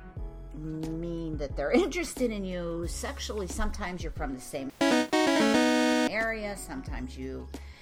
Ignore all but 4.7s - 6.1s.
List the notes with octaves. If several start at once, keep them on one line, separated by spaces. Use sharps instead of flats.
C#4 E4
B3 D#4
D#4 F#4
C#4 E4
D#4
A3 C#4
B3 D#4